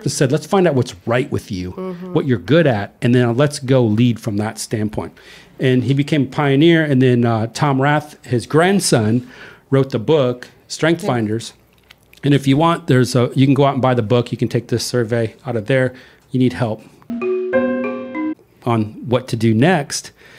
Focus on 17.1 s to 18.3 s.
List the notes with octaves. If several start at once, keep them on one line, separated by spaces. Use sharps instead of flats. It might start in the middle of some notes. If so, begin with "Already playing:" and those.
Already playing: A#3
F#4
B3 C5
G#4
D#4